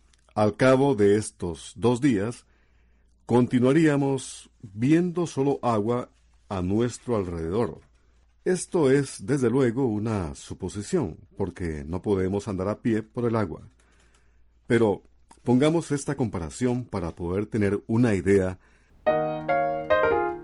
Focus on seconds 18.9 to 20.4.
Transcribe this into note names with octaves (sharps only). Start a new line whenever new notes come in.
D#3 A#3 D#5 F#5
C#5 F5
C5 D#5
A#4
F4 G#4